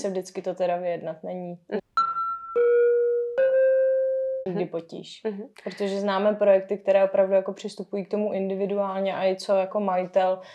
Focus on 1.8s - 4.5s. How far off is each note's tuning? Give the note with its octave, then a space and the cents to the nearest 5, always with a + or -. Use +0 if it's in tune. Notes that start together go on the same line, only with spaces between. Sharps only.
E6 +40
A#4 +45
C5 +15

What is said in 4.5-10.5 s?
nikdy potíž. Uh-huh. Protože známe projekty, které opravdu jako přistupují k tomu individuálně a i co jako majitel,